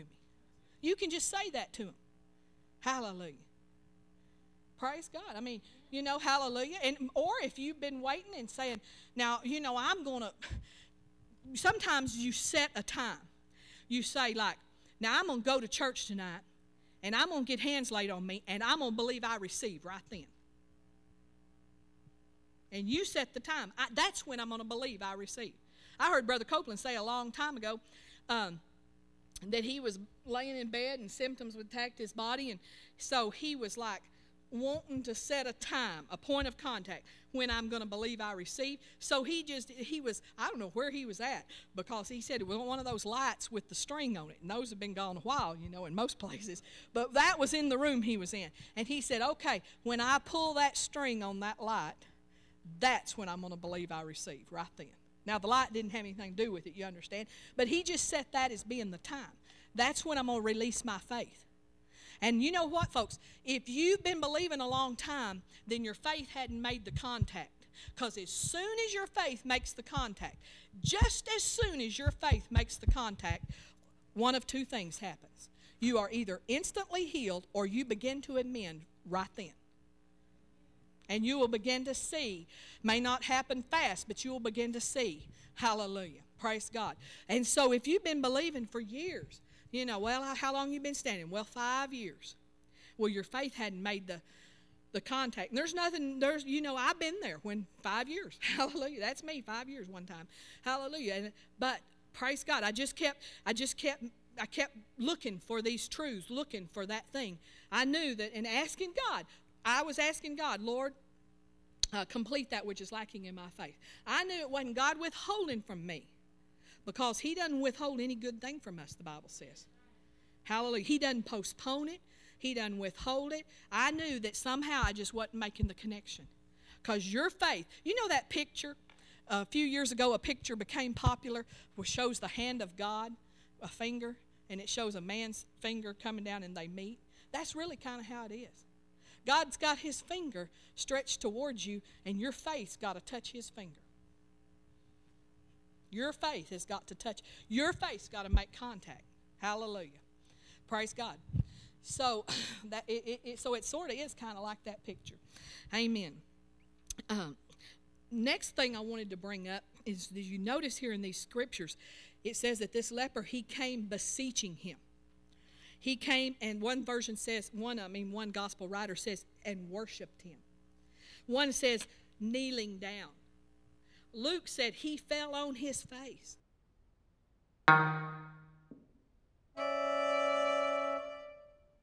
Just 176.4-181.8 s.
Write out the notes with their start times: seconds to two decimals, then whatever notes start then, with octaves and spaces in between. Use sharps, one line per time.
177.68 D#3
179.57 C#4 D5 E5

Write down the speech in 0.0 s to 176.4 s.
me. You can just say that to them. Hallelujah. Praise God. I mean, you know, hallelujah. And or if you've been waiting and saying, now, you know, I'm gonna sometimes you set a time. You say, like, now I'm gonna go to church tonight and I'm going to get hands laid on me, and I'm going to believe I receive right then. And you set the time. I, that's when I'm going to believe I receive. I heard Brother Copeland say a long time ago um, that he was laying in bed and symptoms would attack his body, and so he was like, wanting to set a time, a point of contact when I'm going to believe I receive. So he just, he was, I don't know where he was at because he said it was one of those lights with the string on it. And those have been gone a while, you know, in most places. But that was in the room he was in. And he said, okay, when I pull that string on that light, that's when I'm going to believe I receive, right then. Now, the light didn't have anything to do with it, you understand? But he just set that as being the time. That's when I'm going to release my faith. And you know what, folks? If you've been believing a long time, then your faith hadn't made the contact. Because as soon as your faith makes the contact, just as soon as your faith makes the contact, one of two things happens. You are either instantly healed or you begin to amend right then. And you will begin to see, may not happen fast, but you will begin to see. Hallelujah. Praise God. And so if you've been believing for years, you know, well, how long you been standing? Well, five years. Well, your faith hadn't made the the contact. And there's nothing, there's, you know, I've been there when five years. Hallelujah. That's me, five years one time. Hallelujah. And, but praise God, I just kept, I just kept, I kept looking for these truths, looking for that thing. I knew that, and asking God, I was asking God, Lord, uh, complete that which is lacking in my faith. I knew it wasn't God withholding from me because He doesn't withhold any good thing from us, the Bible says. Hallelujah. He doesn't postpone it, He doesn't withhold it. I knew that somehow I just wasn't making the connection. Because your faith, you know that picture? A few years ago, a picture became popular which shows the hand of God, a finger, and it shows a man's finger coming down and they meet. That's really kind of how it is. God's got his finger stretched towards you, and your faith's got to touch his finger. Your faith has got to touch, your faith's got to make contact. Hallelujah. Praise God. So that it, it, it so it sort of is kind of like that picture. Amen. Um, next thing I wanted to bring up is you notice here in these scriptures, it says that this leper he came beseeching him. He came, and one version says, one, I mean, one gospel writer says, and worshiped him. One says, kneeling down. Luke said he fell on his face.